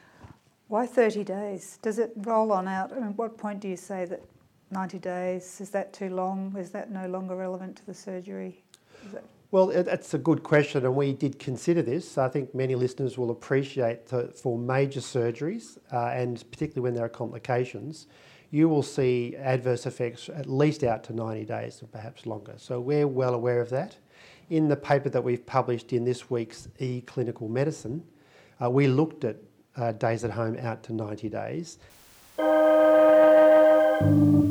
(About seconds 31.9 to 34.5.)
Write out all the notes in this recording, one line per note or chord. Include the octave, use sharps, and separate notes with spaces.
D#4 C5 G5
G#2 D#3 D4